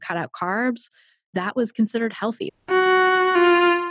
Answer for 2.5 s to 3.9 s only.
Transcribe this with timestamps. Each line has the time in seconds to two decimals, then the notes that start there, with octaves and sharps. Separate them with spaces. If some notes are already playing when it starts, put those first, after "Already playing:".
2.70 F#4
3.35 F4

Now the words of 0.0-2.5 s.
cut out carbs that was considered healthy.